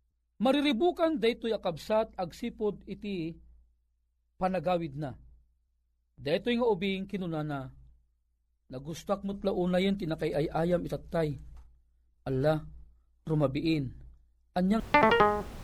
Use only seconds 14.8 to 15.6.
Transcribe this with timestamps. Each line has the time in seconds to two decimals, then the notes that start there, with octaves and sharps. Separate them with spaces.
14.94 D4
15.03 A3
15.11 A#4
15.20 G#3